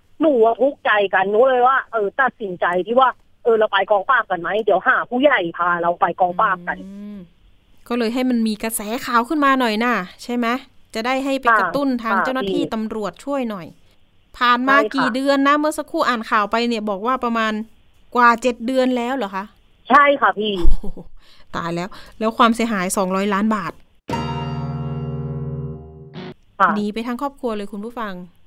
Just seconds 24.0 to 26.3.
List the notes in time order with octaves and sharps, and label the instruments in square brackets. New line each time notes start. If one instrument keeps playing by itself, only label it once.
[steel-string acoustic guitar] D#2 A#5 [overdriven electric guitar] C#3
[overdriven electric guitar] D#2 F#3